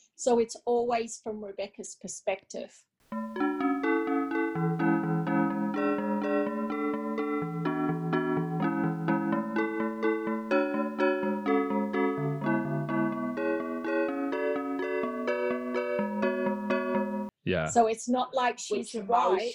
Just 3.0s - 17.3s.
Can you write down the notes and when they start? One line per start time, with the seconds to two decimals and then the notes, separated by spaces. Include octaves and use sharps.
3.12 A3
3.36 D4 F#4
3.60 C#4
3.83 E4 A4
4.07 C#4
4.31 E4 A4
4.55 E3
4.79 G#3 C#4 E4
5.03 E3
5.27 G#3 C#4 E4
5.50 G#3
5.74 D4 G#4 D5
5.98 G#3
6.22 D4 G#4 D5
6.46 A3
6.70 D4 A4
6.94 A3
7.18 D4 A4
7.42 E3
7.65 B3 D4 F#4
7.89 E3
8.13 B3 D4 F#4
8.37 E3
8.60 G#3 C#4 E4
8.84 E3
9.08 G#3 C#4 E4
9.32 A3
9.56 E4 A4
9.80 A3
10.03 E4 A4
10.27 A3
10.51 D4 F#4 C#5
10.74 A3
10.99 D4 F#4 C#5
11.23 G#3
11.46 C#4 F#4 A4
11.70 G#3
11.93 C#4 F#4 A4
12.18 D3
12.41 G#3 B3 E4
12.65 D3
12.89 G#3 B3 E4
13.12 B3
13.37 E4 G#4 C#5
13.60 B3
13.84 E4 G#4 C#5
14.08 C#4
14.32 F#4 A4 D5
14.56 C#4
14.79 F#4 A4 D5
15.03 B3
15.27 F#4 B4 D5
15.50 B3
15.74 F#4 B4 D5
15.99 G#3
16.22 B3 F#4 C#5
16.46 G#3
16.70 B3 F#4 C#5
16.95 G#3